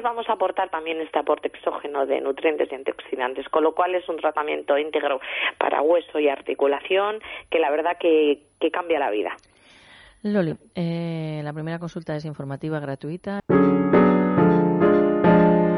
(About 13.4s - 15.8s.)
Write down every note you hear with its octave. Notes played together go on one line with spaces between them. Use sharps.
D3 F#3 C#4 G#4
F#3 B3 D4 G#4
D3 F3 G#3
G#3 D4 F4 G#4
F3 G#3 D4